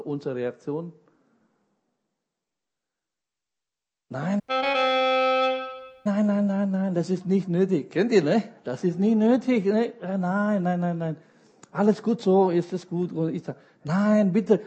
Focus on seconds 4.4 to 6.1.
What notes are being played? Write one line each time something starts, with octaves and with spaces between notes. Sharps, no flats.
C4
C#4
C4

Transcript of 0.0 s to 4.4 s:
unsere Reaktion? Nein,